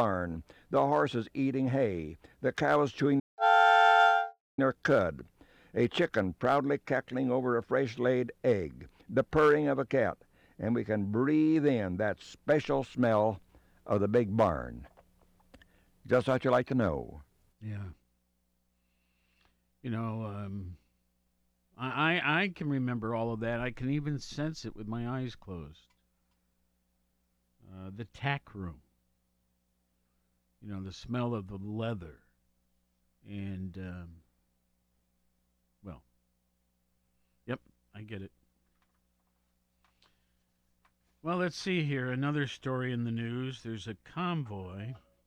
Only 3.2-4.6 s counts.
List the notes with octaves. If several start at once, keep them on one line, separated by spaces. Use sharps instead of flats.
A4 F5 G5